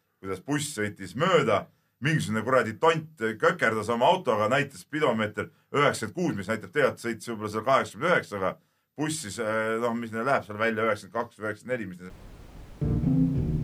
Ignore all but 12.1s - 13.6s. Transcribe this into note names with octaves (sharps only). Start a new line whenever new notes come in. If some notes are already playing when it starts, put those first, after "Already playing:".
A#1 D#2 A#2 D3
C#3 E3 C4
D1 D#2 B2 D3